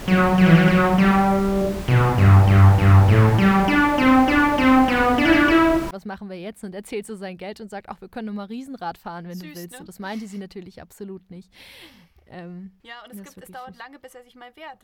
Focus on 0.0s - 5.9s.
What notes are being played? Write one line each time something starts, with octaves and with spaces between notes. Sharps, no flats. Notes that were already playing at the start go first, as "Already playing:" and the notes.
F#3
F#3
E3
F#3
F#3
G3
B2
G2
G2
G2
A2
G3
D4
C4
D4
C4
B3
D4
E4
D4
E4